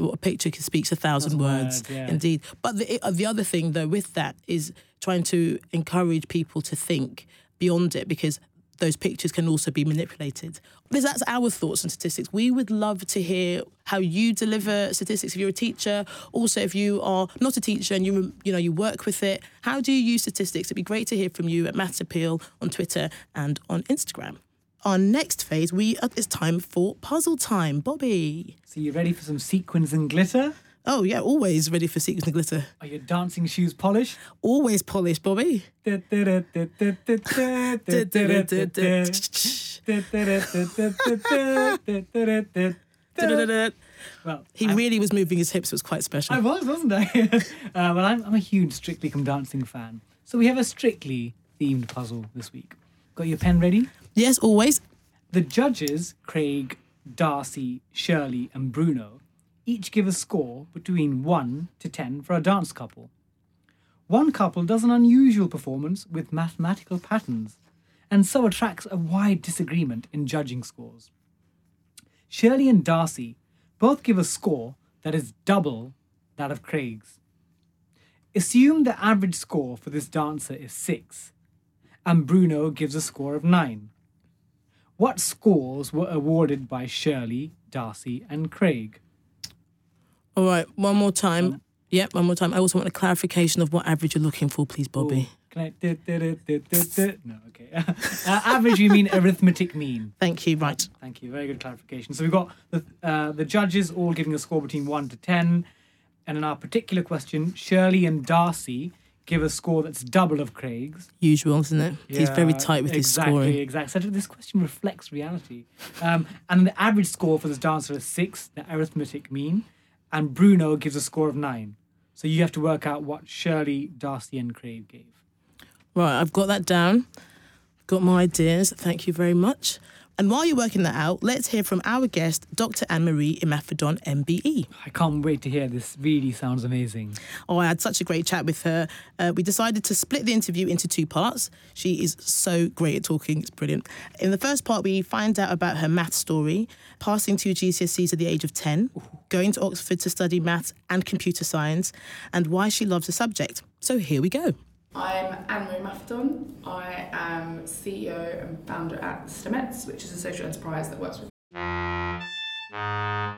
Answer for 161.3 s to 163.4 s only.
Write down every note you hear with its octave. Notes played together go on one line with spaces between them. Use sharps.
F2
A5
G#2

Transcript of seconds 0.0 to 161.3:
What a picture speaks a thousand Thousand words. words, yeah. Indeed. But the, uh, the other thing, though, with that is trying to encourage people to think beyond it because those pictures can also be manipulated. Because That's our thoughts on statistics. We would love to hear how you deliver statistics if you're a teacher. Also, if you are not a teacher and you you know you work with it, how do you use statistics? It'd be great to hear from you at Maths Appeal on Twitter and on Instagram. Our next phase, we it's time for puzzle time. Bobby. so you ready for some sequins and glitter Oh yeah, always ready for sequins and glitter. are your dancing shoes polished Always polished, Bobby. well, He I'm- really was moving his hips. It was quite special. I was, wasn't I? uh, well, I'm, I'm a huge Strictly Come Dancing fan. So we have a Strictly themed puzzle this week. Got your pen ready? Yes, always. The judges, Craig, Darcey, Shirley, and Bruno, each give a score between 1 to 10 for a dance couple. One couple does an unusual performance with mathematical patterns and so attracts a wide disagreement in judging scores. Shirley and Darcey both give a score that is double that of Craig's. Assume the average score for this dancer is 6, and Bruno gives a score of 9. What scores were awarded by Shirley, Darcey, and Craig? All right, one more time. Yep, one more time. I also want a clarification of what average you're looking for, please, Bobby. Ooh, Can I? No, okay. uh, average, you mean arithmetic mean? Thank you. Right. Thank you. Very good clarification. So we've got the uh, the judges all giving a score between one to ten, and in our particular question, Shirley and Darcey give a score that's double of Craig's. Usual, isn't it? He's very tight with his exactly, scoring. Exactly. Exactly. So this question reflects reality. Um, and the average score for this dancer is six, the arithmetic mean, and Bruno gives a score of nine. So you have to work out what Shirley, Darcey, and Craig gave. Right, I've got that down. Got my ideas. Thank you very much. And while you're working that out, let's hear from our guest, Dr. Anne Marie Imafidon, MBE. I can't wait to hear this. Really sounds amazing. Oh, I had such a great chat with her. Uh, we decided to split the interview into two parts. She is so great at talking, it's brilliant. In the first part, we find out about her math story, passing two GCSEs at the age of 10, going to Oxford to study maths and computer science, and why she loves the subject. So here we go. I'm Anne-Marie Imafidon. I am CEO and founder at Stemettes, which is a social enterprise that works with